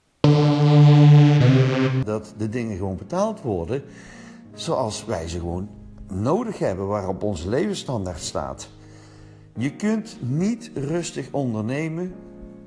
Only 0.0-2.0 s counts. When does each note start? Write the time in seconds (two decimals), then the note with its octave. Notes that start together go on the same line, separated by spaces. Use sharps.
0.24 D3
1.40 B2
1.49 C3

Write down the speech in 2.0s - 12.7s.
Dat de dingen gewoon betaald worden zoals wij ze gewoon nodig hebben, waarop onze levensstandaard staat. Je kunt niet rustig ondernemen